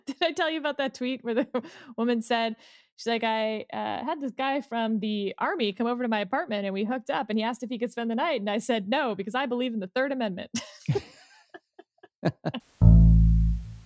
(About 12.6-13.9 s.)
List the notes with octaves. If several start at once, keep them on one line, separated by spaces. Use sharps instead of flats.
A1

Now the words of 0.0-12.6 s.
Did I tell you about that tweet where the woman said, she's like, I uh, had this guy from the army come over to my apartment and we hooked up and he asked if he could spend the night. And I said, no, because I believe in the Third Amendment.